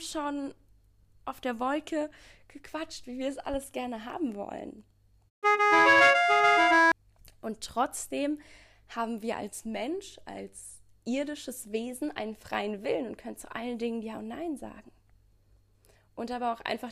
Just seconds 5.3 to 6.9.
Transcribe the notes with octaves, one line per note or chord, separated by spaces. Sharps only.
G#4
G#4
E4
C#5
F5
F5
G#4
F5
E4
E4